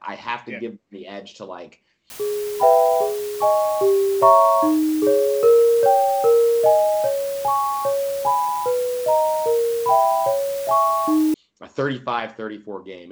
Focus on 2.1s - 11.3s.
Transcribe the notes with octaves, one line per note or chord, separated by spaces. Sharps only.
G#4
B4 E5 G5 B5
G#4
D#5 G#5 C#6
G4
C#5 E5 A#5 C#6
D#4
G#4 C#5
A#4
C#5 G5
A#4
D#5 G#5
C#5
G#5 C#6
C#5
G#5 B5
B4
D#5 A#5
A#4
E5 G5 B5
C#5
E5 G#5 C#6
D#4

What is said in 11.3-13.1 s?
a 35-34 game.